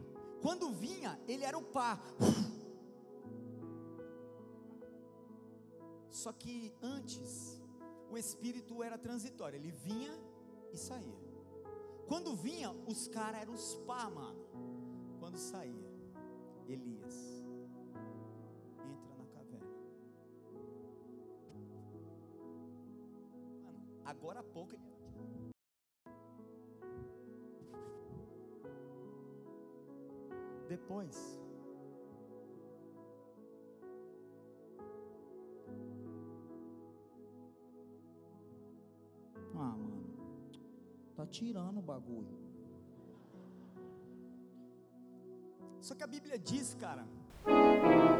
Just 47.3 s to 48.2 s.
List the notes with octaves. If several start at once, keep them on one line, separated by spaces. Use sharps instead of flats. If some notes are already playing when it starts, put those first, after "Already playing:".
G#3 B3 C#4 D4 E4 G#4
C3 E3 F3 A#3 D#4 E4